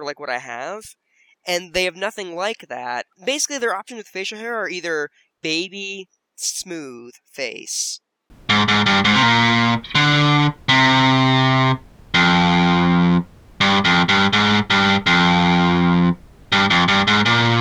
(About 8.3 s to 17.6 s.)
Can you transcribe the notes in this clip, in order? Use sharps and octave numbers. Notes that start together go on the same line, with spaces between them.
G#2
G#2
G2
G#2
C3
A#2
D3
C3
F2
G2
F2
G2
G#2
G2
F2
G2
F2
G2
G#2
A#2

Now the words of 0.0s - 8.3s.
of like what I have. And they have nothing like that. Basically their options with facial hair are either baby, smooth face,